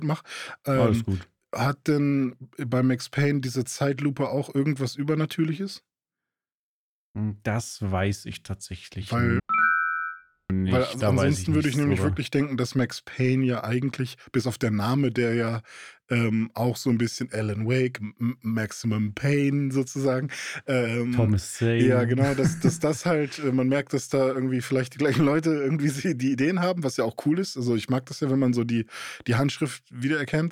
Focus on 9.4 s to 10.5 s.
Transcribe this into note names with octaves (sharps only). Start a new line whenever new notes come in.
E6 F#6 G6 D7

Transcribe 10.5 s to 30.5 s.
nicht. Weil ansonsten ich würde ich nämlich drüber. wirklich denken, dass Max Payne ja eigentlich, bis auf der Name, der ja ähm, auch so ein bisschen Alan Wake, M Maximum Pain sozusagen. Ähm, Thomas Zane. Ja, genau, dass, dass das halt, äh, man merkt, dass da irgendwie vielleicht die gleichen Leute irgendwie die Ideen haben, was ja auch cool ist. Also ich mag das ja, wenn man so die, die Handschrift wiedererkennt